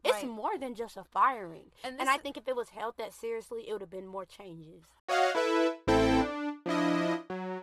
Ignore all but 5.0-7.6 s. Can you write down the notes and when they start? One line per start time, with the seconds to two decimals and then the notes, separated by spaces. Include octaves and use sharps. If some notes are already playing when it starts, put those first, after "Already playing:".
5.08 F#4 C#5 D#5 F5 F#5
5.35 E4 A4 B4 E5
5.87 A1 C4 E4 A4 G5
6.21 D4
6.66 F3 D4 E4 D#5
7.30 F#3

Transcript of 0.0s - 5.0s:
It's more than just a firing. And And, I think if it was held that seriously, it would have been more changes.